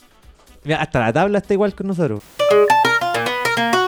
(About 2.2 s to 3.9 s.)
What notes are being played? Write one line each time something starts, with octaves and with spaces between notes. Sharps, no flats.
D5
G#3
A5
A#4
F4
A#2
B3
A#4
A#3
F#4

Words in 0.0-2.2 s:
Mira, hasta la tabla está igual con nosotros.